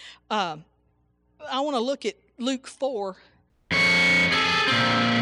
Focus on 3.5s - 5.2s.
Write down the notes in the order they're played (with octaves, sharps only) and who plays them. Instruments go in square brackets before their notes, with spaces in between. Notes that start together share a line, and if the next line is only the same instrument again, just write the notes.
[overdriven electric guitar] F2 C#5
G#4 A4
A#2 C4